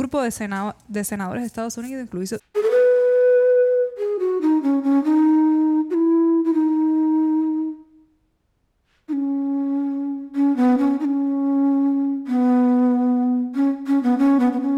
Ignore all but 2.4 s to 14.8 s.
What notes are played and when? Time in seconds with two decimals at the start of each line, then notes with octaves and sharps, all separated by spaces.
2.55 G#4
2.63 A4
2.71 B4
3.98 G#4
4.19 F#4
4.41 D#4
4.63 C#4
4.83 C#4
5.04 D#4
5.90 F#4
5.94 E4
6.45 E4
6.54 D#4
9.08 D#4
9.13 C#4
10.36 C#4
10.57 B3
10.78 C#4
11.00 D#4
11.05 C#4
12.27 B3
13.55 C#4
13.87 C#4
14.03 B3
14.18 C#4
14.40 B3
14.53 B3
14.61 C#4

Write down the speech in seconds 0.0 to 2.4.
grupo de, senado- de senadores de Estados Unidos, incluido,